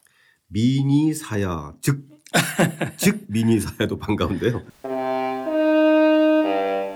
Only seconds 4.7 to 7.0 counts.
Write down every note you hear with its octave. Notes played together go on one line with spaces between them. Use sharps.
C3
D#4
G2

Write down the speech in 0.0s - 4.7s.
미니사야 즉, 즉 미니사야도 반가운데요.